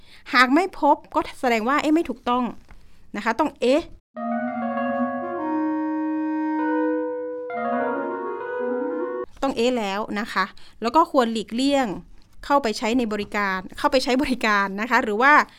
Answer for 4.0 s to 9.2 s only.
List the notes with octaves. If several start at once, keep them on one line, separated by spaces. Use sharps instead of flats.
A#3 D#5
F#5
B3
A#3 F5
C#5
A#3
B3 C#5
B3
F4
D#4
B4
F5
A#3 D#5
C#5
B3 B4
C#4 A#4
F4
F#4
G#4
B4
B3
C#4
D#4
F4
F#4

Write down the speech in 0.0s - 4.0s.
หากไม่พบก็แสดงว่าเอ๊ะไม่ถูกต้องนะคะ ต้องเอ๊ะ